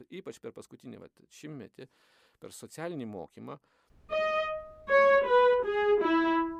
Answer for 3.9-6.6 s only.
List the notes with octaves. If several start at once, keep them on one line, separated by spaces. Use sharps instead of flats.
D#5
C#5
B4
G#4
E4